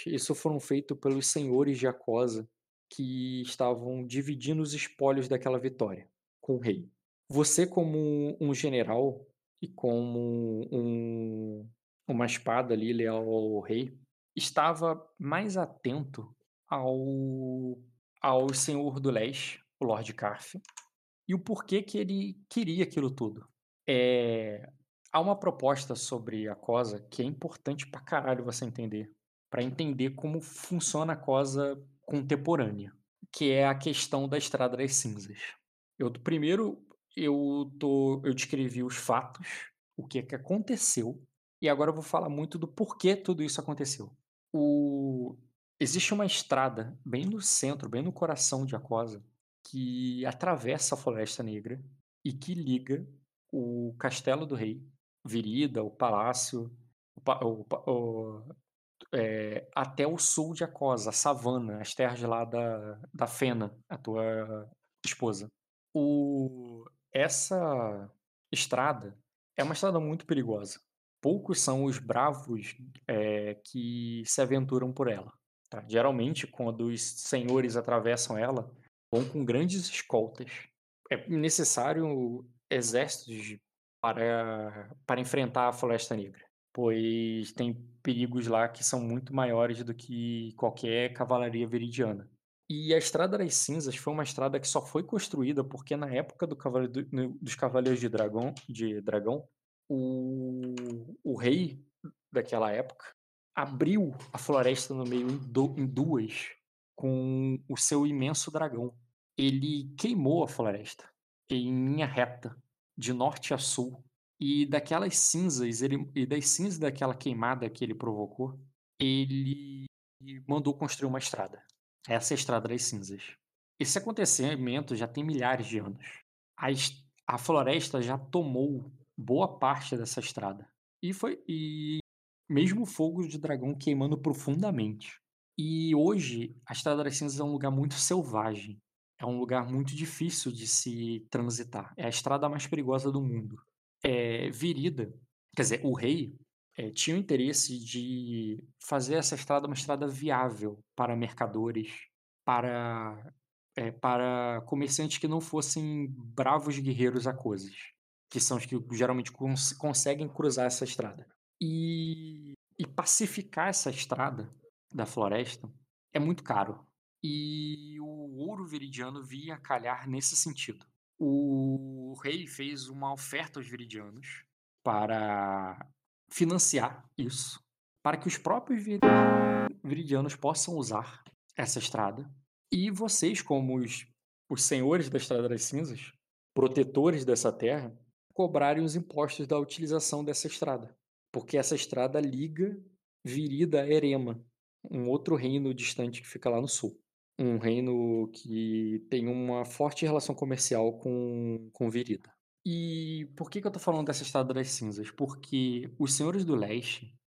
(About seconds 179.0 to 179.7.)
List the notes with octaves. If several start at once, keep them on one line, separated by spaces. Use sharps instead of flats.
A#2 G#3 C4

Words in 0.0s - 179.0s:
Isso foram feitos pelos senhores de Acosa que estavam dividindo os espólios daquela vitória com o rei. Você, como um general e como um, uma espada ali leal ao rei, estava mais atento ao, ao Senhor do Leste, o Lord Carf, e o porquê que ele queria aquilo tudo. É, há uma proposta sobre a Cosa que é importante pra caralho você entender, para entender como funciona a Cosa contemporânea, que é a questão da Estrada das Cinzas. Eu primeiro eu tô eu descrevi os fatos, o que é que aconteceu, e agora eu vou falar muito do porquê tudo isso aconteceu o... existe uma estrada bem no centro, bem no coração de Acosa, que atravessa a Floresta Negra e que liga o Castelo do Rei, Virida, o Palácio, o, o, é, até o sul de Acosa, a savana, as terras lá da, da Fena, a tua esposa. O, essa estrada é uma estrada muito perigosa poucos são os bravos é, que se aventuram por ela. Tá? Geralmente, quando os senhores atravessam ela, vão com grandes escoltas. É necessário exércitos para, para enfrentar a Floresta Negra, pois tem perigos lá que são muito maiores do que qualquer cavalaria veridiana. E a Estrada das Cinzas foi uma estrada que só foi construída porque na época do cavaleiro, do, dos Cavaleiros de Dragão, de Dragão o, o rei daquela época abriu a floresta no meio em, do, em duas com o seu imenso dragão. Ele queimou a floresta em linha reta, de norte a sul, E daquelas cinzas, ele, e das cinzas daquela queimada que ele provocou, ele mandou construir uma estrada. Essa é a Estrada das Cinzas. Esse acontecimento já tem milhares de anos. A, a floresta já tomou boa parte dessa estrada. E foi e mesmo fogo de dragão queimando profundamente. E hoje a Estrada das Cinzas é um lugar muito selvagem. É um lugar muito difícil de se transitar. É a estrada mais perigosa do mundo. É Virida, quer dizer, o rei é, tinha o interesse de fazer essa estrada uma estrada viável para mercadores, para, é, para comerciantes que não fossem bravos guerreiros aquoses, que são os que geralmente cons conseguem cruzar essa estrada. E, e pacificar essa estrada da floresta é muito caro. E o ouro viridiano via calhar nesse sentido. O rei fez uma oferta aos viridianos para financiar isso, para que os próprios